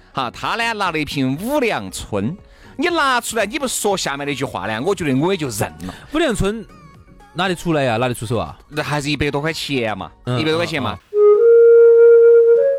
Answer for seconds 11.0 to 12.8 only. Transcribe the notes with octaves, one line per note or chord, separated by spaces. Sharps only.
G#4
A#4
C#5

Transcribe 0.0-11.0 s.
哈，他呢拿了一瓶五粮春，你拿出来，你不说下面那句话呢，我觉得我也就认了。五粮春拿得出来呀、拿得出手啊？那还是一百多块钱嘛，嗯一百多块钱嘛嗯。